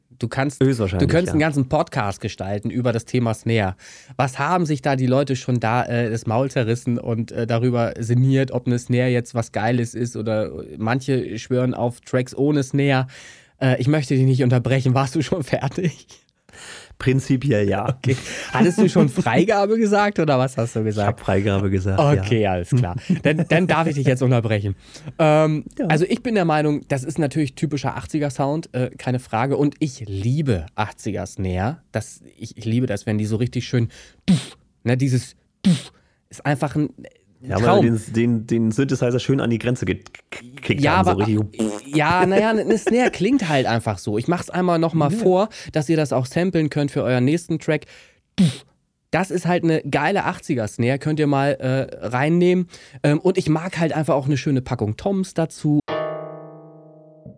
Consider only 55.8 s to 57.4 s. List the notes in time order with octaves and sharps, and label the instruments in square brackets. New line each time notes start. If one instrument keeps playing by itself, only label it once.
[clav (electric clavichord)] D#3 E3 D#4 F#4 A4 D5